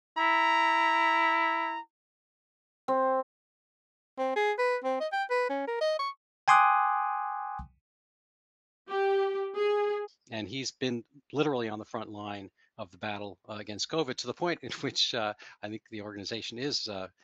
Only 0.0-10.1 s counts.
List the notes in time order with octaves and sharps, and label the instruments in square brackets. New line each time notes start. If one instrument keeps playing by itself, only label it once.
[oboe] E4 [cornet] A#5
[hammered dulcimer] C4
[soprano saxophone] C4
G#4
B4
C4
D#5
G5
B4
C#4
A#4
D#5
C#6
[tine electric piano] G5 G#5 C6 D6 D#6 F#6
[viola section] G4
G#4